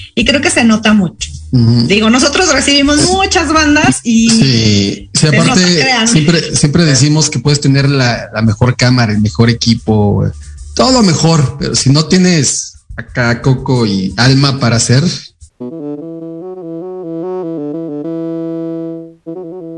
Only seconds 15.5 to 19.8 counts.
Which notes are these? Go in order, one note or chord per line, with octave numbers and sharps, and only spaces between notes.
B2
E3
D3
D3
E3
E3
F#3
F#3
E3
F#3
E3
F#3
E3
D3
E3
D3
E3
E3
F#3
E3
F#3
E3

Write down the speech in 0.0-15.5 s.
y creo que se nota mucho. Digo, nosotros recibimos muchas bandas y Sí, sí, aparte siempre, siempre decimos que puedes tener la, la mejor cámara, el mejor equipo, todo lo mejor, pero si no tienes acá coco y alma para hacer